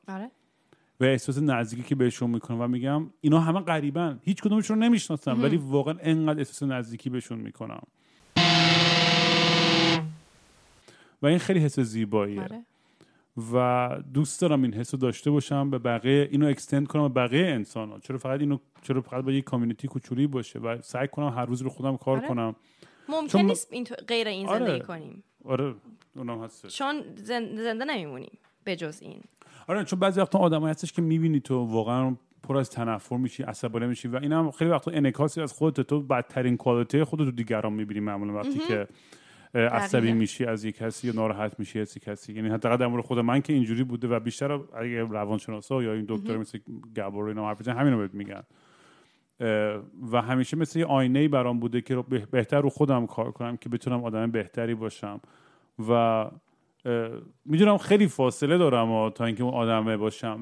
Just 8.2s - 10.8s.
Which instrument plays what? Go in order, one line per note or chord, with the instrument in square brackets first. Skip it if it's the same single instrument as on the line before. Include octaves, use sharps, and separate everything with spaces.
[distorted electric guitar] E3 F4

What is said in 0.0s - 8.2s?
آره. و احساس نزدیکی که بهشون می‌کنم و میگم اینا همه غریبن هیچ کدومشون رو نمی‌شناسم ولی واقعا انقدر احساس نزدیکی بهشون می‌کنم